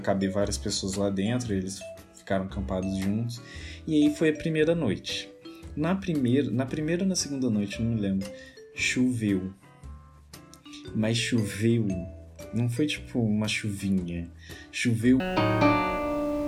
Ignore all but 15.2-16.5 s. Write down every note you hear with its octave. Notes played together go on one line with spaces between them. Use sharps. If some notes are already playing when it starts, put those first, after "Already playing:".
Already playing: F#3
A2 D#4
F#3 A#3 D4